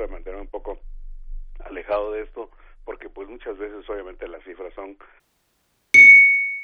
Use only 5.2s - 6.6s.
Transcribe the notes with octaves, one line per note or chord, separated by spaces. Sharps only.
C#7